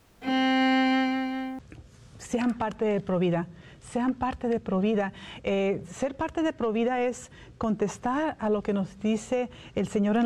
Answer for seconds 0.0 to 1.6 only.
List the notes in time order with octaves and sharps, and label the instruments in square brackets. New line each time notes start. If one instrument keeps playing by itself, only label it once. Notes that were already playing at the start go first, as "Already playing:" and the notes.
[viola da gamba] C4